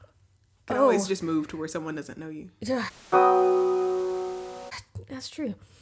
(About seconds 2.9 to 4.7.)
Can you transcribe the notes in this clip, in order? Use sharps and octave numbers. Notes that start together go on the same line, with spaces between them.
F#3 B3 G5 D#6